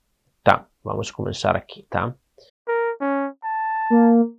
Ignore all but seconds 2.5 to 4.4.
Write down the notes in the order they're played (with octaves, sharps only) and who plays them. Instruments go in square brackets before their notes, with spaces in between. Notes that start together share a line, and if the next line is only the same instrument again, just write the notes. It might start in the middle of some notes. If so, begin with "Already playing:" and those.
[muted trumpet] A#4
C#4
A5
[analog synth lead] A#3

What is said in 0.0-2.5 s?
Tá, vamos começar aqui, tá?